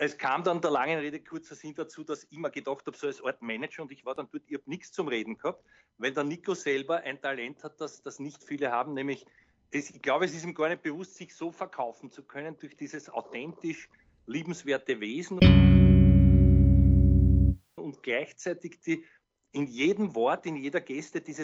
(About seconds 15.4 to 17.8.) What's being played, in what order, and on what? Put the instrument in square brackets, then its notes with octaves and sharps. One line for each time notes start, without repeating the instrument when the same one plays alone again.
[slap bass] C2 F#2 F#3